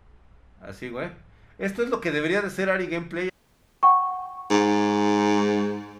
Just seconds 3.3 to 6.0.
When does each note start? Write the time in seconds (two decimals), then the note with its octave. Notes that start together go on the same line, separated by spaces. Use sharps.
3.83 F#5 G5 C#6
4.50 G#2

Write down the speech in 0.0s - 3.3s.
Así, güey. Esto es lo que debería de ser Ari Gameplay.